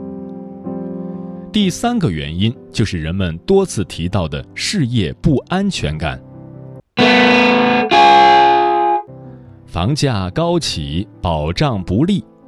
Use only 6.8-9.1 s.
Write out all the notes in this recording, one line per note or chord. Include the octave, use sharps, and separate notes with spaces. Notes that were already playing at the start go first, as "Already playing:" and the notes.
A3 B3
F4 G#4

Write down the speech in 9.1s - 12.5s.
房价高企，保障不利，